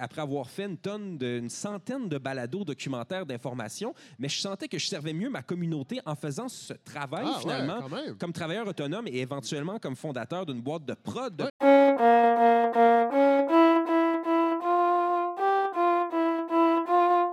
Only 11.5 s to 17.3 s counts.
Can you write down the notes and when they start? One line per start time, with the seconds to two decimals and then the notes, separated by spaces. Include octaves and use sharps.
11.62 C#4
12.00 A#3
12.38 A#3
12.75 A#3
13.13 C#4
13.50 E4
13.88 E4
14.25 E4
14.63 F4
15.38 G4
15.75 F4
16.13 E4
16.51 E4
16.88 F4